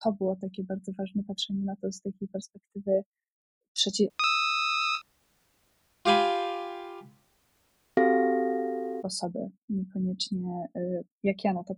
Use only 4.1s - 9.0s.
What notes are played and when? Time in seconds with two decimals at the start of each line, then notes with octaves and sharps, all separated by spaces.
4.19 D#6 E6
6.06 F4 G4 F5 G#5 B5
7.97 C4 F#4 G4 A4 F5 A#6